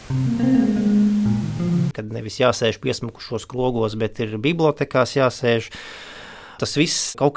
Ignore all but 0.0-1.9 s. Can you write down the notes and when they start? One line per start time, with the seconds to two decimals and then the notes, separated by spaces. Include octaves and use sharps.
0.10 C3
0.26 A#3
0.39 A#3
0.43 C4
0.55 A#3
0.60 G#3
0.76 G#3
1.26 A#2
1.43 D#3
1.60 F3
1.76 C#3